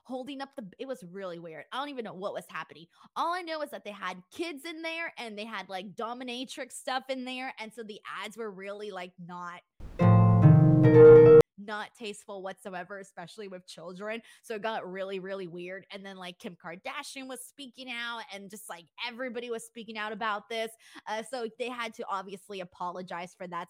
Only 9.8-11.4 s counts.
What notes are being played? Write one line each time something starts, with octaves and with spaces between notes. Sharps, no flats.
A2 F3 C5
C3 D#3
B2 A#4
A4
A4
A#4
E5